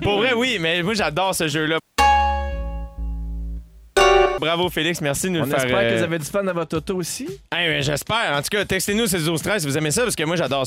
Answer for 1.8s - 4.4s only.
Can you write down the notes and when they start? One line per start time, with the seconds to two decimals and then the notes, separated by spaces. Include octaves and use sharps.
1.98 C#2 C#5 G#5
2.51 A1
2.97 A1
3.97 D#1 F#4 G4 C#5 D5 F5 F#5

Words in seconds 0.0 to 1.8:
Pour vrai, oui, mais moi, j'adore ce jeu-là.